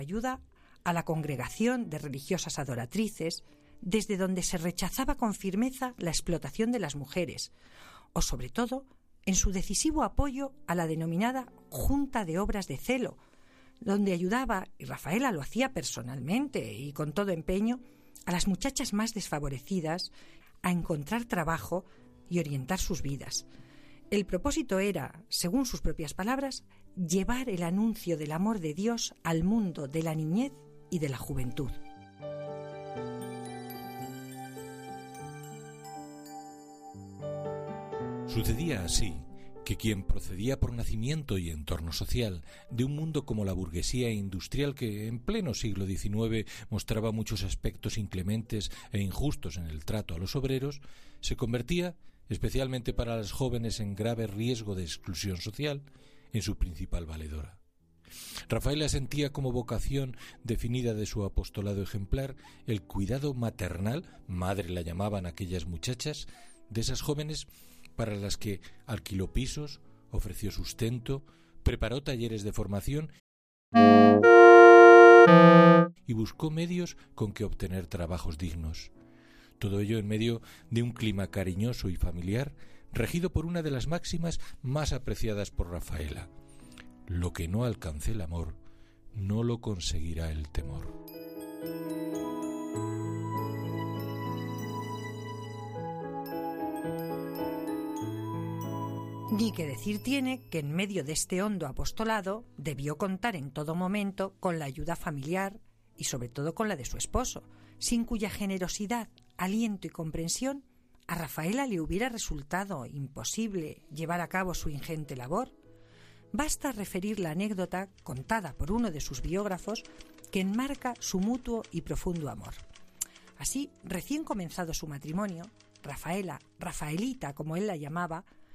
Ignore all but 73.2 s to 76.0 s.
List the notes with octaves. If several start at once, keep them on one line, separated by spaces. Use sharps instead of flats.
G#2 A#3
F4 A#4
E3 F3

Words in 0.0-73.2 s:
ayuda a la congregación de religiosas adoratrices, desde donde se rechazaba con firmeza la explotación de las mujeres, o sobre todo en su decisivo apoyo a la denominada Junta de Obras de Celo, donde ayudaba, y Rafaela lo hacía personalmente y con todo empeño, a las muchachas más desfavorecidas a encontrar trabajo y orientar sus vidas. El propósito era, según sus propias palabras, llevar el anuncio del amor de Dios al mundo de la niñez y de la juventud. Sucedía así que quien procedía por nacimiento y entorno social de un mundo como la burguesía industrial que en pleno siglo XIX mostraba muchos aspectos inclementes e injustos en el trato a los obreros, se convertía, especialmente para las jóvenes en grave riesgo de exclusión social, en su principal valedora. Rafaela sentía como vocación definida de su apostolado ejemplar el cuidado maternal, madre la llamaban aquellas muchachas, de esas jóvenes para las que alquiló pisos, ofreció sustento, preparó talleres de formación